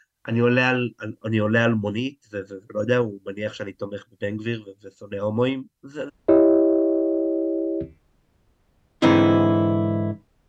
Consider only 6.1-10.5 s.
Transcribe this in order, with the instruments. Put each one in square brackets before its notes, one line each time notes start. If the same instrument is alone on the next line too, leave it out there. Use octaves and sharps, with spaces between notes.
[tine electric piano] E4 G4 C#5 D#5
[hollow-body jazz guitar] G#2 D3 E3 C4 D#4 E4